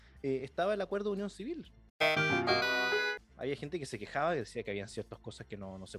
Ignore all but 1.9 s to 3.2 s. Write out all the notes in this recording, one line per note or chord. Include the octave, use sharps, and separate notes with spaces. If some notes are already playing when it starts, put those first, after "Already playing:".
D#3 E5 B6
D#3 G4 F6
F#2 B2 F4
C2 A#3 F#4 D#5
B4
G#4